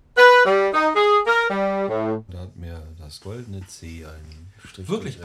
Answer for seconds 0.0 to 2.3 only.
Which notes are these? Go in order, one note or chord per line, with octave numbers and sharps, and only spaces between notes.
B4
G3
D#4
G#4
A#4
G3
A2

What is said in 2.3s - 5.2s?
da hat mir das goldene C einen Strich. wirklich?